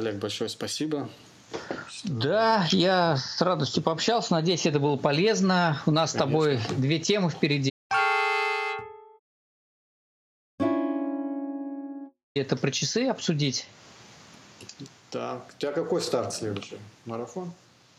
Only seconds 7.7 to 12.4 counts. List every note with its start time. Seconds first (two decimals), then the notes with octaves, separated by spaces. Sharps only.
7.91 G#4 A4 G5 C#6 F6
10.60 C#4 D4 E4 F4